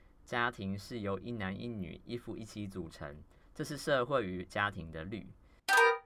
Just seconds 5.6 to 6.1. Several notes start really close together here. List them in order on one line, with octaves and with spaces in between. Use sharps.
G4 B3 A#4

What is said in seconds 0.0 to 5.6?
家庭是由一男一女一夫一妻组成，这是社会与家庭的律。